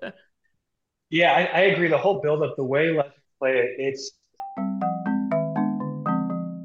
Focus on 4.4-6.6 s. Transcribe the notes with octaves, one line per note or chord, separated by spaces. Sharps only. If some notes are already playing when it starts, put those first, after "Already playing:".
Already playing: G5
G3 C4
F3 F#5
G#3 C4
D#3 E5
G#3 B3 D4
D3
F3 G#3 C4
F3